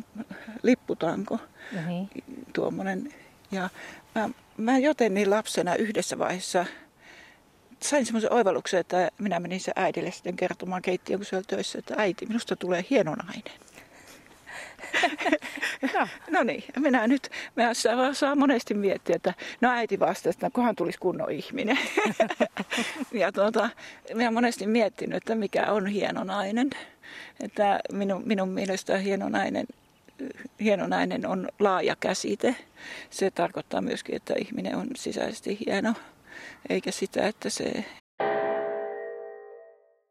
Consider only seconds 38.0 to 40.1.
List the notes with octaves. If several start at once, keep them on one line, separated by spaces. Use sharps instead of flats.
G#4 A#4 C5 D5 E5 G5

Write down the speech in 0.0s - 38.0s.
lipputanko, niin. tuommoinen. Ja mä, mä jotenkin lapsena yhdessä vaiheessa sain semmoisen oivalluksen, että minä menin se äidille sitten kertomaan keittiön, kun se oli töissä, että äiti, minusta tulee hieno nainen. No. no niin, minä nyt, minä saa, saa monesti miettiä, että no äiti vastasi, että kunhan tulisi kunnon ihminen. ja tuota, minä monesti miettinyt, että mikä on hieno nainen. Että minun, minun mielestä hieno nainen hieno nainen on laaja käsite. Se tarkoittaa myöskin, että ihminen on sisäisesti hieno, eikä sitä, että se